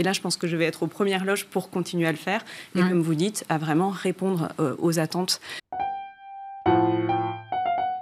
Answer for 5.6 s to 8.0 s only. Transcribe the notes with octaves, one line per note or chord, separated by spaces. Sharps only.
F#5
G5
A2 F3 F#5
G5
F#5
F5
F#5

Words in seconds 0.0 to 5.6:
Et là, je pense que je vais être aux premières loges pour continuer à le faire et, comme vous dites, à vraiment répondre aux attentes